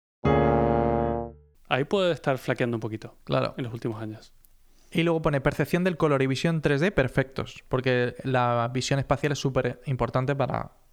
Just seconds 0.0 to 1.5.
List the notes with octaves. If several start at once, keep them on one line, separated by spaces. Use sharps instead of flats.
D2 A#2 C#4 G#4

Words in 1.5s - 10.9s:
Ahí puede estar flaqueando un poquito Claro. en los últimos años. Y luego pone percepción del color y visión 3D perfectos. Porque la visión espacial es súper importante para...